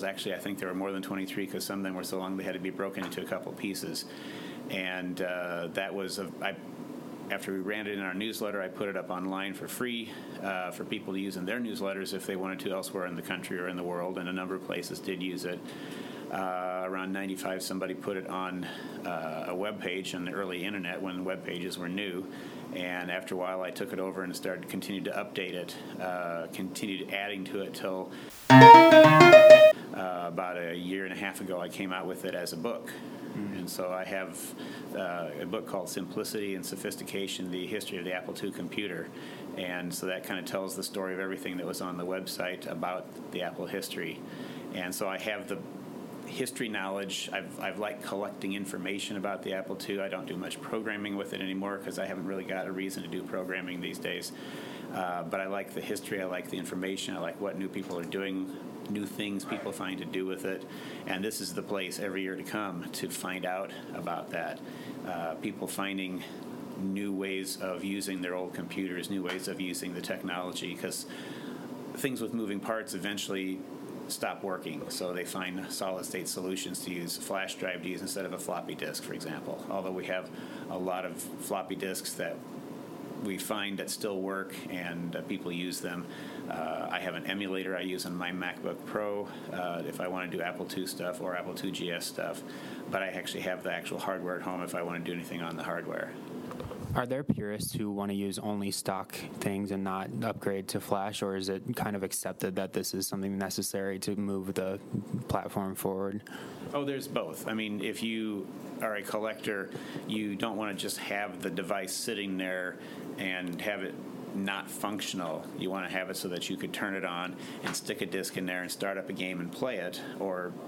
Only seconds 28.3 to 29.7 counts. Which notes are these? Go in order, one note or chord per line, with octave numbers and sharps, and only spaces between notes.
C3
A#4
E4
D#4
D#3
F4
D#5
D#5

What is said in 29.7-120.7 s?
uh, about a year and a half ago. I came out with it as a book. Mm-hmm. And so I have uh, a book called Simplicity and Sophistication The History of the Apple II Computer. And so that kind of tells the story of everything that was on the website about the Apple history. And so I have the history knowledge. I've, I've liked collecting information about the Apple II. I don't do much programming with it anymore because I haven't really got a reason to do programming these days. Uh, but I like the history, I like the information, I like what new people are doing, new things people find to do with it. And this is the place every year to come to find out about that. Uh, people finding new ways of using their old computers, new ways of using the technology, because things with moving parts eventually stop working. So they find solid state solutions to use a flash drive to use instead of a floppy disk, for example. Although we have a lot of floppy disks that we find that still work and uh, people use them. Uh, I have an emulator I use on my MacBook Pro uh, if I want to do Apple II stuff or Apple II GS stuff, but I actually have the actual hardware at home if I want to do anything on the hardware. Are there purists who want to use only stock things and not upgrade to Flash, or is it kind of accepted that this is something necessary to move the platform forward? Oh, there's both. I mean, if you are a collector, you don't want to just have the device sitting there and have it not functional. You want to have it so that you could turn it on and stick a disc in there and start up a game and play it, or